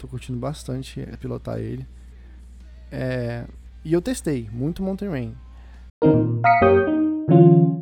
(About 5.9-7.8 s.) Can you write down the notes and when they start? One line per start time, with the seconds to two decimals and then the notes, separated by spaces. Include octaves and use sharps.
6.02 D#3 C4 D#4 A#4
6.14 A#2
6.44 F5 A#5 D#6 B6 C#7
6.61 F#2 A#3 G4 C#5 D#6 G6
6.87 D#4
7.28 D3 E3 F#3 C#4 F4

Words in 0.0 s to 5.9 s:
Tô curtindo bastante pilotar ele. É... E eu testei muito Mountain Rain.